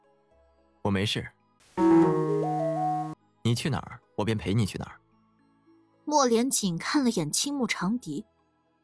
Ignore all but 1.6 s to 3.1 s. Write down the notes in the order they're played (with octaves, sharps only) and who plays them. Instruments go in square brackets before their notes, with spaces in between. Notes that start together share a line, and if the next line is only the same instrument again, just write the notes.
[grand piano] F#3 [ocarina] E4
[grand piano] E3
[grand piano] D#3 [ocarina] F#4
[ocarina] G#4
F#5
E5
F#5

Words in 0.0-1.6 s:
我没事，